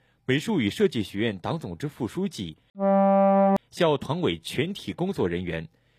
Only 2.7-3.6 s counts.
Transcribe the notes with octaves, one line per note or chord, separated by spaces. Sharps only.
G3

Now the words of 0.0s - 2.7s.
美术与设计学院党总支副书记、